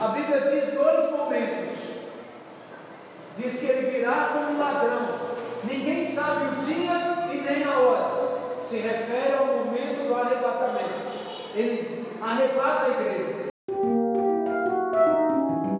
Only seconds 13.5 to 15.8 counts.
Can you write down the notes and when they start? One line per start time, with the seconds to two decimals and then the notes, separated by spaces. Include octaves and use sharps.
13.68 G4
13.83 A#3
14.15 G4
14.29 E4
14.46 F5
14.66 F#4
14.93 E5
15.07 D#4
15.30 C#4
15.49 E3
15.64 G3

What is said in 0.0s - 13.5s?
A Bíblia diz dois momentos. Diz que ele virá como ladrão. Ninguém sabe o dia e nem a hora. Se refere ao momento do arrebatamento. Ele arrebata a igreja,